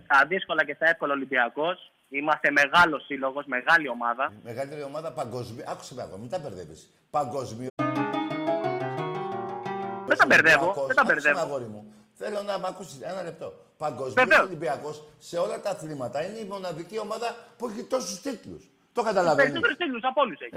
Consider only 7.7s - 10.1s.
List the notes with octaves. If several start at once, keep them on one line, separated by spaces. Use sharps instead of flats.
C3 D#4
G#3 D4
G#3 D#4
D#3 D#4
G#3 E4
C3 F#4
C3 G4
D#3 F#4
G3
A#2
A#2
G3
A#2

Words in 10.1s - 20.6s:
Δεν τα μπερδεύω, δεν τα μπερδεύω. αγόρι μου. Θέλω να με ακούσεις ένα λεπτό. Παγκοσμίως Βεβαίως. Ολυμπιακός σε όλα τα αθλήματα είναι η μοναδική ομάδα που έχει τόσους τίτλους. Το Τους καταλαβαίνει. περισσότερους τίτλους από όλους έχει.